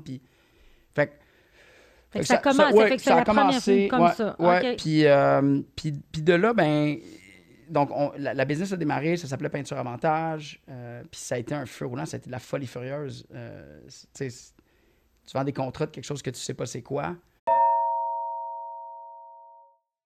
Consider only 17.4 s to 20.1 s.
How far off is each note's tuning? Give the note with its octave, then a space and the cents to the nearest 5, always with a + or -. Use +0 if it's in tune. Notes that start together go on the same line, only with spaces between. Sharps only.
C#5 +0 E5 +5 A#5 +0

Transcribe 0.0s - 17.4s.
Puis, fait, ça, commence, fait que ça, a commencé comme ça. Puis, euh, puis, puis, de là, ben, donc la, business a démarré, ça s'appelait Peinture Avantage. Euh, puis ça a été un feu roulant, ça a été de la folie furieuse. Euh, tu vends des contrats de quelque chose que tu sais pas c'est quoi.